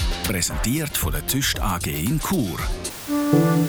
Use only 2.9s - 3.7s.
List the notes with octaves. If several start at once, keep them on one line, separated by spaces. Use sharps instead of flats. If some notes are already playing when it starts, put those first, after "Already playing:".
D4
D3 E3